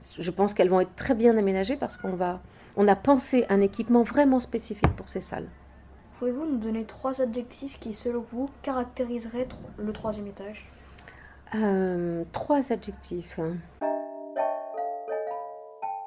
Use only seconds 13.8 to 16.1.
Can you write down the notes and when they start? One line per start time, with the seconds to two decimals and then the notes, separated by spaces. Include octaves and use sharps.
13.81 D4 G4 D#5 E5 A#5
14.36 C#5 D#5 E5 G5 A5 C#6
14.74 A4 F5
15.08 A4 C#5 D#5 G#5
15.27 F5 B5
15.82 G5 A5